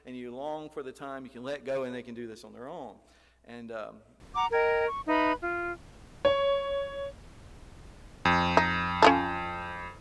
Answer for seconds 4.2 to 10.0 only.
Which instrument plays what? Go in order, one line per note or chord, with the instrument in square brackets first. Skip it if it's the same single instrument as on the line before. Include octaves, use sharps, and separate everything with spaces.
[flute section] F#5 A#5 D6
A#4 D#5 G5 G#6
C#6
D#4 B4 E5 B5
F4
[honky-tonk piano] C#5
[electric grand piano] F2
[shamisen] D#4
C#4 F4 A4